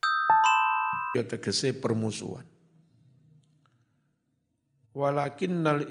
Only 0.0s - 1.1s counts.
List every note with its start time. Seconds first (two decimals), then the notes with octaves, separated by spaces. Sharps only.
0.03 D#6 E6 G6
0.30 A5
0.44 B5 C6 E7